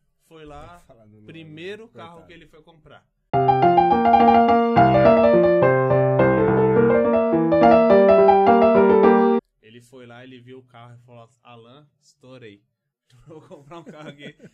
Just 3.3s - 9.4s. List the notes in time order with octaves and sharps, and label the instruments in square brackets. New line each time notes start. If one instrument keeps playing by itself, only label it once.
[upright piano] C3 F5
G5
F3 F5
G5
A#3 G5
F5
G5
A#3 F5
G5
F5
A#3 F5
C2 F5
D5
A#3 E5
E5
D5
F3
D5
C3 C5
C3 D5
C2 C5
A4
C2
A4
A#3 A#4
C5
D5
A#3
E5
E3
D5
A#3 F5
E5
G3 D5
E5
G3
G5
A#3 F5
E5
G3 A#4
A4
A#3 G4